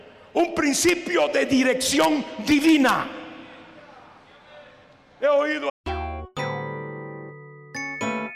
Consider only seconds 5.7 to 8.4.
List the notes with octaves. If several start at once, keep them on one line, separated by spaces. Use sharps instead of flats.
D#2 E4 F#4 F5 G5
A2 D3 F#3 G3 C4 B4 D#6 B6
C#4 A6 C#7
D#2 A3 C#4 B4 F5 D#7